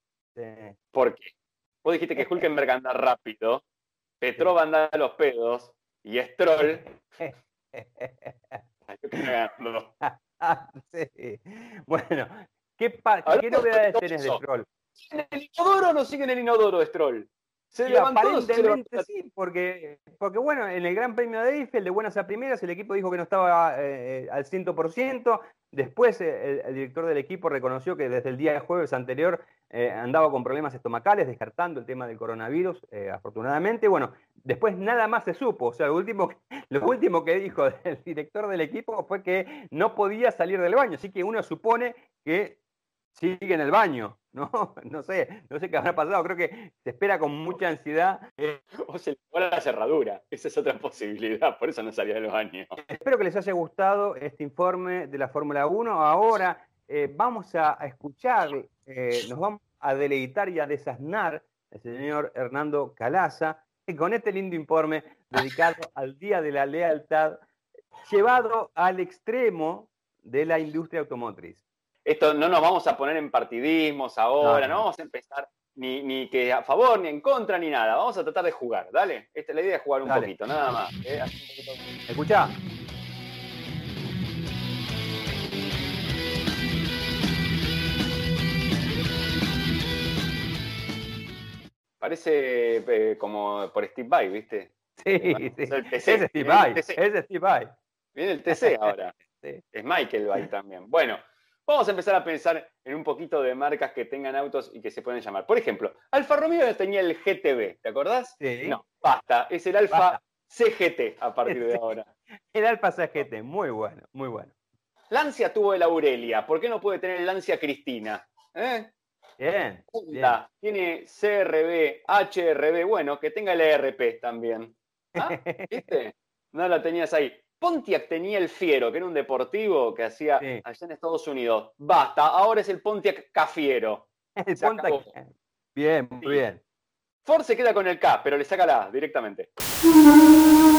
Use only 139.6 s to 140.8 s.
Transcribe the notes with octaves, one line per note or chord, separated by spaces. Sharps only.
E4
D#4
D4
D#4